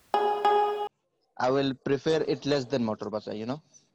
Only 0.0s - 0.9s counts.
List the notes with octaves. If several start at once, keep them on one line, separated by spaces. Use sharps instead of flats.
G#4
G#4